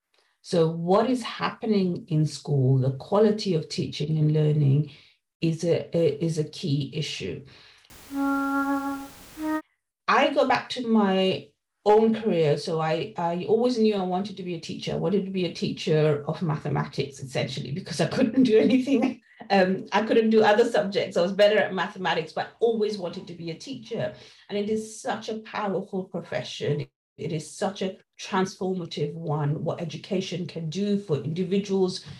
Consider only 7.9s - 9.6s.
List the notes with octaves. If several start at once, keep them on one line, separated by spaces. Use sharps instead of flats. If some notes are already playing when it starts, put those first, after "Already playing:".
C#4
D#4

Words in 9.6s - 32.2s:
I go back to my own career. So I, I always knew I wanted to be a teacher. I wanted to be a teacher of mathematics, essentially, because I couldn't do anything. Um, I couldn't do other subjects. I was better at mathematics, but always wanted to be a teacher. And it is such a powerful profession. It is such a transformative one, what education can do for individuals,